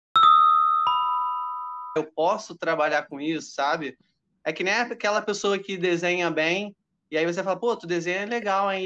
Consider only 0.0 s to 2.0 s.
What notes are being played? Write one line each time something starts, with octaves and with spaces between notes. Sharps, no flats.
E6
D#6
B5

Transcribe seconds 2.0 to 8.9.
Eu posso trabalhar com isso, sabe? É que nem aquela pessoa que desenha bem, e aí você fala, pô, tu desenha legal, hein?